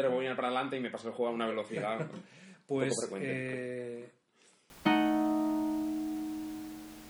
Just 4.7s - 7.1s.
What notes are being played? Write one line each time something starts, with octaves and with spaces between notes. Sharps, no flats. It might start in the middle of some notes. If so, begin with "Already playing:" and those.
A3 D#4 F#5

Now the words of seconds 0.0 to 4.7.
rebobinar para adelante y me pasó el juego a una velocidad Pues poco frecuente. eh,